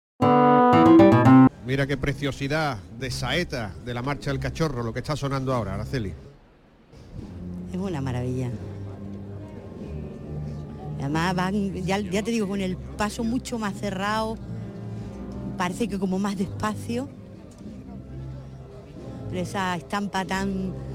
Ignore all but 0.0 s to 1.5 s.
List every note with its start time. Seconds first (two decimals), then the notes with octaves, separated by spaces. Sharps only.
0.22 D3 B3
0.73 E3
0.86 F3
0.99 G3
1.12 B2
1.25 C3